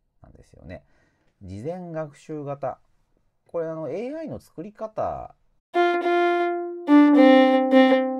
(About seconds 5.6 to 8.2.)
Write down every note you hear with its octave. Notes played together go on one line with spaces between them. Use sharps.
F4
F4
D4
C4
C4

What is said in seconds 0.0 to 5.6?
なんですよね。事前学習型。これあの AI の作り方